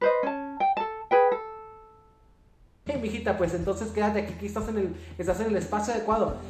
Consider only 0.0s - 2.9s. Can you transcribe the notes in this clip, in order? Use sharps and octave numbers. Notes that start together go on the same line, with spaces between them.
B4 C5 D#5
C#4 A5
G5
A4 A5
G#4 B4 G5
A4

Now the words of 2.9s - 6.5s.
mijita, pues entonces quédate aquí, aquí estás en el, estás en el espacio adecuado.